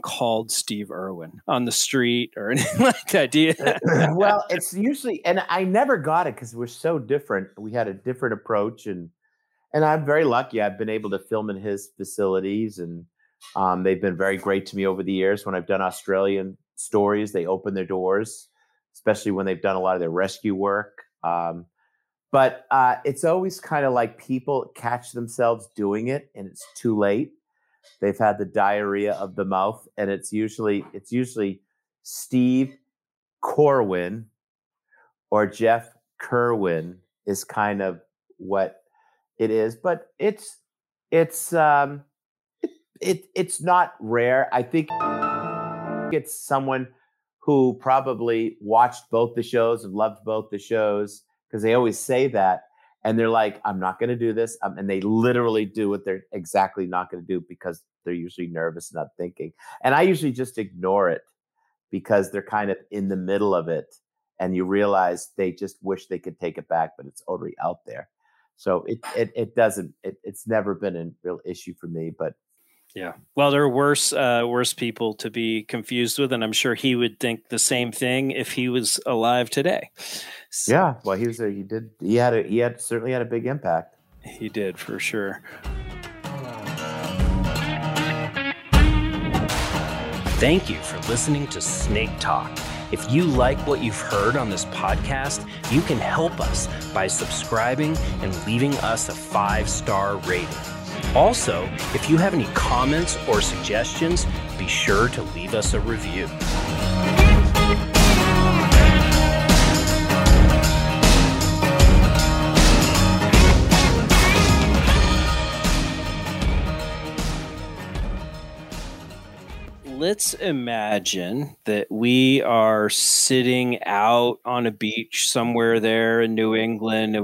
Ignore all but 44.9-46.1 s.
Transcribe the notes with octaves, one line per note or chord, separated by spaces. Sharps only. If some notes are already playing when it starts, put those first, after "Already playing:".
Already playing: E3 A5
A3 D4 F4 D#6
E6
E3
A3 D4 F4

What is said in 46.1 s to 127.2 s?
it's someone who probably watched both the shows and loved both the shows because they always say that, and they're like, "I'm not going to do this," um, and they literally do what they're exactly not going to do because they're usually nervous, and not thinking. And I usually just ignore it because they're kind of in the middle of it, and you realize they just wish they could take it back, but it's already out there. So it it, it doesn't it, it's never been a real issue for me, but yeah. Well, there are worse uh, worse people to be confused with, and I'm sure he would think the same thing if he was alive today. So, yeah. Well, he was a, he did he had a he had certainly had a big impact. He did for sure. Thank you for listening to Snake Talk. If you like what you've heard on this podcast, you can help us by subscribing and leaving us a five star rating. Also, if you have any comments or suggestions, be sure to leave us a review. Let's imagine that we are sitting out on a beach somewhere there in New England, and